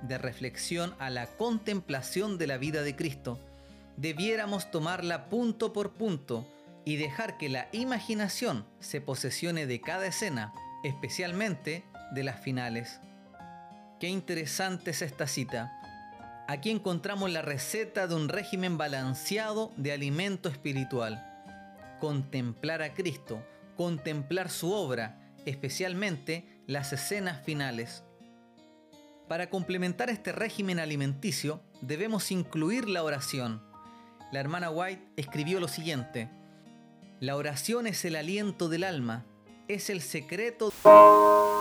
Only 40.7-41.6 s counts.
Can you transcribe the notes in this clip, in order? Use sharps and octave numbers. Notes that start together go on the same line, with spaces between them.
G#3 D#4